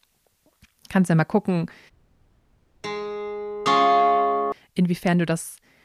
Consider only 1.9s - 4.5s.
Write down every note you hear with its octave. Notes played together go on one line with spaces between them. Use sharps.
G#3
G#3 C#4 F4 C#6 D#6